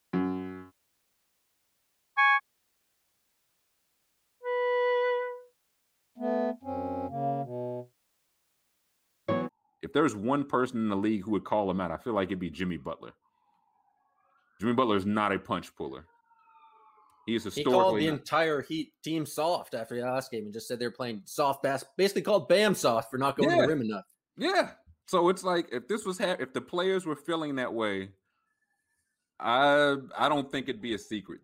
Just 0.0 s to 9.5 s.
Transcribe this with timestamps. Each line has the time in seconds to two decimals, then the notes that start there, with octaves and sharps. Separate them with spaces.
0.13 F#2
2.18 G#5 C#6
4.43 B4
6.18 A3 B3
6.63 F#2 C4 C#4
7.09 C#3 A#3
7.42 B2
9.28 E3 F#3 B3 C#5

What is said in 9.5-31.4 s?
if there's one person in the league who would call him out, I feel like it'd be Jimmy Butler. Jimmy Butler is not a punch puller. He is He called the entire Heat team soft after the last game and just said they're playing soft bass. Basically called Bam soft for not going to the rim enough. Yeah. So it's like if this was ha- if the players were feeling that way, I I don't think it'd be a secret.